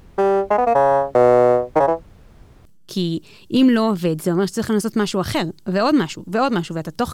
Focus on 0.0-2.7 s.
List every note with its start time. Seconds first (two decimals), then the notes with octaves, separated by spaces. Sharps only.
0.18 G3
0.50 G#3
0.58 B3
0.66 A#3
0.75 C#3
1.15 B2
1.76 D#3
1.80 C#3
1.88 E3